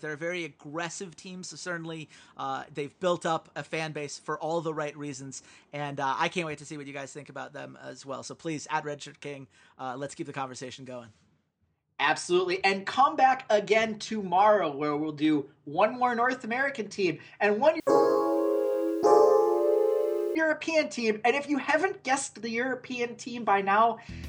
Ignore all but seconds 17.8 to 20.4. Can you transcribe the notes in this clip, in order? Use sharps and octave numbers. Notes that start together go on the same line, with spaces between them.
E4 G#4 A#4 C5 C#5
F4 G#4 A4 C5 D5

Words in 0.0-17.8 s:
They're a very aggressive team, so certainly uh, they've built up a fan base for all the right reasons. And uh, I can't wait to see what you guys think about them as well. So please, at Redshirt King, uh, let's keep the conversation going. Absolutely. And come back again tomorrow where we'll do one more North American team and one